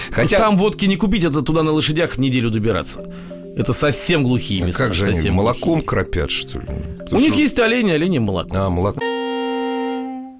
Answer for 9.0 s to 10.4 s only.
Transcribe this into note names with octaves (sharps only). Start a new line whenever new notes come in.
C4 A#4